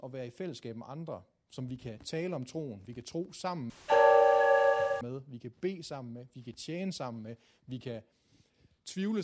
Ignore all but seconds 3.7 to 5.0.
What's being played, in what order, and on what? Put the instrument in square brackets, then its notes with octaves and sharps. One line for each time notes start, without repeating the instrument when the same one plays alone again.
[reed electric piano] A#4 G5 A5 [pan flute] C#5 [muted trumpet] D5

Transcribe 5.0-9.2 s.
med, vi kan bede sammen med, vi kan tjene sammen med, vi kan tvivle